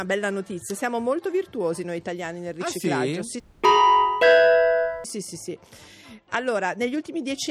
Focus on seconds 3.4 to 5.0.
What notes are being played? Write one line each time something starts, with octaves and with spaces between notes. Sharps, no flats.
F#4 G#4 A#5 B5
B4 E5 G6 G#6